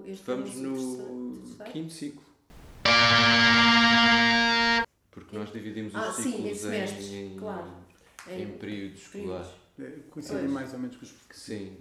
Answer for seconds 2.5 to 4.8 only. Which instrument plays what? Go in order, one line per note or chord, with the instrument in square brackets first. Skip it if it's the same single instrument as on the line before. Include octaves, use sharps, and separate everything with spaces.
[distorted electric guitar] A#3 D5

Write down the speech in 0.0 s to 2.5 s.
Este Vamos no quinto ciclo,